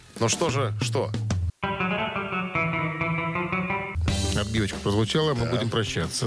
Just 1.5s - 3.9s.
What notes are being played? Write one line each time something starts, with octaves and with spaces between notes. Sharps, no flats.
G3
F#3
G#3
A3
G3
F#3
E3
E3
D#3
E3
E3
F3
F#3
G3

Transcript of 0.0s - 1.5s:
Но что же, что?